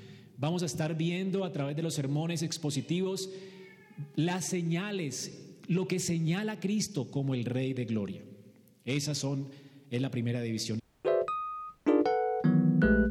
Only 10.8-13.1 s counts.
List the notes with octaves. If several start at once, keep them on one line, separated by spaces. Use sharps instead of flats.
F#4 G#4 B4 C5 D5 E5
D#6
D4 D#4 F4 G#4 A#4 D5
A4 B4 F#5
D#3 E3 F#3 B3
A#1 G#3 A3 G4 B4 F#6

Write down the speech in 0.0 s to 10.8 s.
vamos a estar viendo a través de los sermones expositivos las señales lo que señala a Cristo como el Rey de Gloria. Esas son, es la primera división.